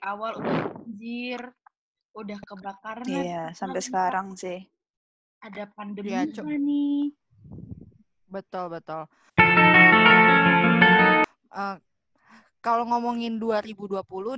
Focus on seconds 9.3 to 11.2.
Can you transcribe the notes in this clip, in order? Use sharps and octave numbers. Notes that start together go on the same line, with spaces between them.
F3 A4
D#4 A4
F3 F#4
A3 A4
A#4
F3 A4
C#4
F3
A#3
F#3 A4
D#4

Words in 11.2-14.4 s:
Eh, kalau ngomongin 2020